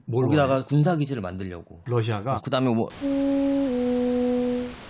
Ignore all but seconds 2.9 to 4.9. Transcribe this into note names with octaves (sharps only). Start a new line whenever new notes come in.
C#4
B3